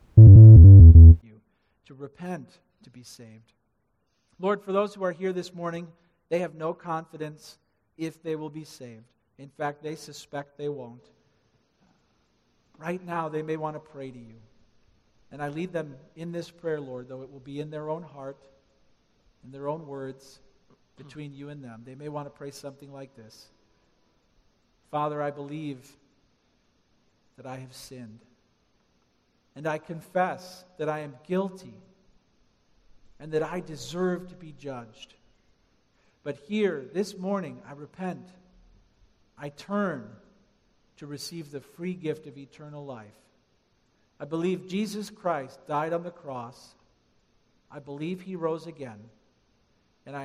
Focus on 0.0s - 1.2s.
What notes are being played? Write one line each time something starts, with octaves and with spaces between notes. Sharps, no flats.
A2
G2
A2
E2
G2
E2
E2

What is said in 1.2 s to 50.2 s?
you, to repent, to be saved. Lord, for those who are here this morning, they have no confidence if they will be saved. In fact, they suspect they won't. Right now, they may want to pray to you. And I lead them in this prayer, Lord, though it will be in their own heart, in their own words, between you and them. They may want to pray something like this Father, I believe that I have sinned. And I confess that I am guilty and that I deserve to be judged. But here, this morning, I repent. I turn to receive the free gift of eternal life. I believe Jesus Christ died on the cross. I believe he rose again. And I